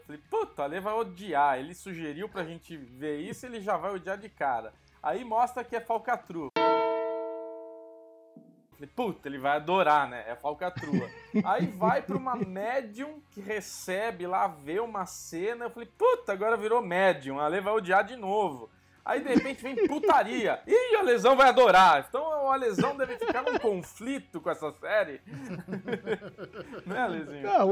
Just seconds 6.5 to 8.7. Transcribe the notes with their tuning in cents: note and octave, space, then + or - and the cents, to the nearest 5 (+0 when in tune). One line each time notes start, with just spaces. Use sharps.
E4 -15 A4 +45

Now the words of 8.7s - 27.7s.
Falei, puta, ele vai adorar, né? É falcatrua. Aí vai pra uma médium que recebe lá, vê uma cena. Eu falei, puta, agora virou médium. A Ale vai odiar de novo. Aí de repente vem putaria. Ih, a lesão vai adorar. Então a lesão deve ficar num conflito com essa série. né, Lezinho? Não,